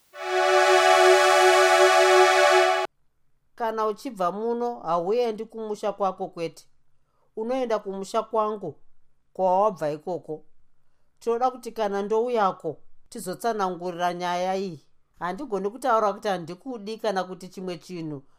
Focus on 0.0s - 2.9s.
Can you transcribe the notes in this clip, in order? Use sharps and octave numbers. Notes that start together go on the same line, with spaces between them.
F#4 D5 E5 F#5 G#5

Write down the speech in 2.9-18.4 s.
Kana uchibva muno hauendi kumusha kwako kwete. Unoenda kumusha kwangu kwawabva ikoko. Tinoda kuti kana ndouyako tizotsanangurira nyaya iyi. Handigoni kutaura kuti handikudi kana kuti chimwe chinhu